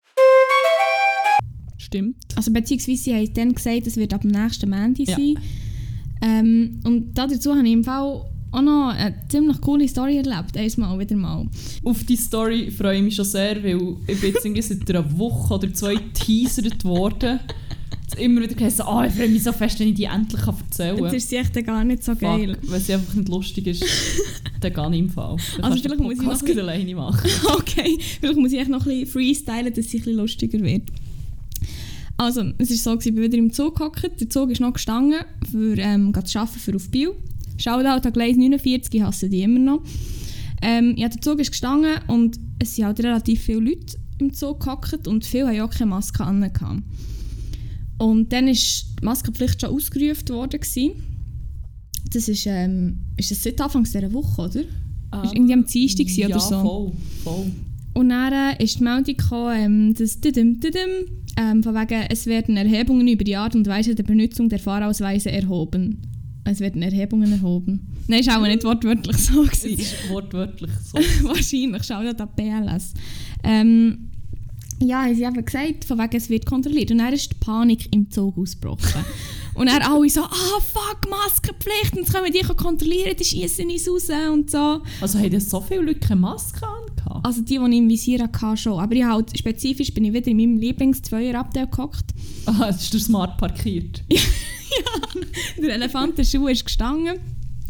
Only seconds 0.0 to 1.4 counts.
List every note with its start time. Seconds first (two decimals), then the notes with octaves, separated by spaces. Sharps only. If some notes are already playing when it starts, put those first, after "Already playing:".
0.17 C5
0.49 C#6
0.64 E5
0.78 G5
1.24 G#5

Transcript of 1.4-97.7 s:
Stimmt. Also beziehungsweise sie haben dann gesagt, es wird ab dem nächsten Montag Ja. sein. Ähm, und dazu habe ich im Fall auch noch eine ziemlich coole Story erlebt. Einmal, wieder mal. Auf die Story freue ich mich schon sehr, weil ich bin jetzt irgendwie seit einer Woche oder zwei teasert worden. Jetzt immer wieder geheißen, oh, ich freue mich so fest, wenn ich die endlich kann erzählen Jetzt kann. ist sie echt gar nicht so geil. Wenn sie einfach nicht lustig ist, dann gar nicht im Fall. Dann Also vielleicht muss ich noch alleine machen. Okay, vielleicht muss ich echt noch ein bisschen freestylen, dass sie ein bisschen lustiger wird. Also, es war so, gewesen, ich bin wieder im Zug gehockt. Der Zug ist noch gestanden, für ähm, zu arbeiten für auf Biel. Shoutout an Gleis 49, ich hasse die immer noch. Ähm, ja, der Zug ist gestanden und es sind halt relativ viele Leute im Zug gehockt und viele haben auch keine Maske an. Und dann ist die Maskenpflicht schon ausgerufen worden. Gewesen. Das ist, ähm, ist das seit Anfang dieser Woche, oder? Ist irgendwie am Dienstag ja, oder so? voll, voll. Und dann äh, ist die Meldung gekommen, ähm, dass didim, didim, ähm, von wegen, es werden Erhebungen über die Art und Weise der Benutzung der Fahrausweise erhoben. Es werden Erhebungen erhoben. Nein, ist auch nicht wortwörtlich so. Es Gewesen. ist wortwörtlich so. Wahrscheinlich, schau dir da BLS. Ähm, ja, haben sie eben gesagt, von wegen, es wird kontrolliert. Und dann ist die Panik im Zug ausgebrochen. Und er alle so, ah fuck, Maskenpflicht, und jetzt können wir dich kontrollieren, die schießen uns raus und so. Also haben so viele Leute keine Maske an? Also die, die ich im Visier hatte, schon. Aber ich halt, spezifisch bin ich wieder in meinem Lieblings-Zweier-Abteil gehockt. Ah, jetzt ist der smart parkiert. ja, der Elefantenschuh ist gestanden.